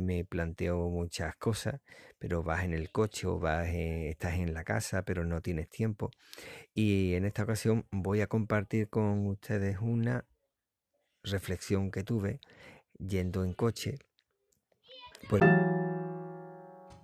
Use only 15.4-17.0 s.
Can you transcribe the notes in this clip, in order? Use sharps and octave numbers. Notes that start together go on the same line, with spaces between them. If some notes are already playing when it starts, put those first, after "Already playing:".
E3 F#3 G4 F5 A6 E7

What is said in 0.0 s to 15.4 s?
me planteo muchas cosas, pero vas en el coche o vas, estás en la casa, pero no tienes tiempo. Y en esta ocasión voy a compartir con ustedes una reflexión que tuve yendo en coche. Por